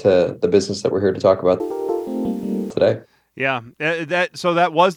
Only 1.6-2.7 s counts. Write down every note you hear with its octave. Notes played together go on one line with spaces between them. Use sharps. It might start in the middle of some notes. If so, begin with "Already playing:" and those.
Already playing: D#4 F4 G4 A4
G4 A#4
F4 A4
A3 C4
G3 A#3
G3